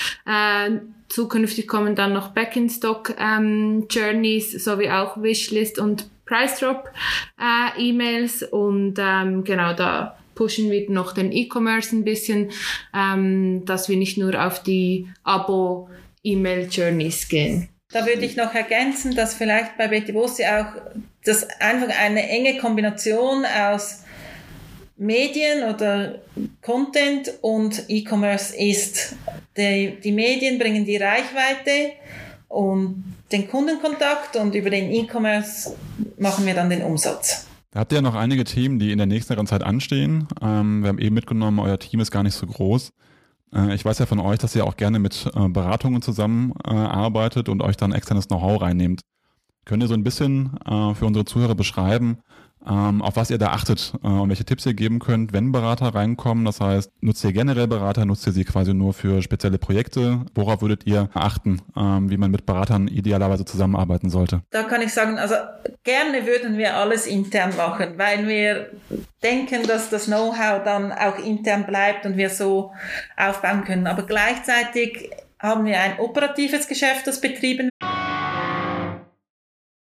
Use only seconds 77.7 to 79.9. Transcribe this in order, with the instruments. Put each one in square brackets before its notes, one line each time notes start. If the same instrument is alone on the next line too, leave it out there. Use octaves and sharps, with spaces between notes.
[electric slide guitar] G2 F#4
D3
F3
G2